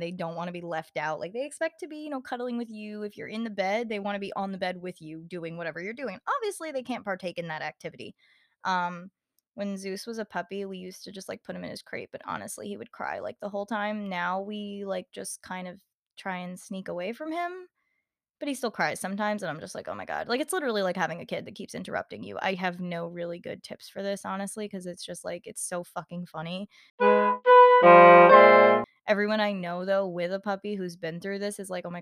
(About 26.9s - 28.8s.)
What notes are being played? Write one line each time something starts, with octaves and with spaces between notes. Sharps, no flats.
G#3 B4
B4
F3 G3
A#2 G#3 C5 D5 E5 C6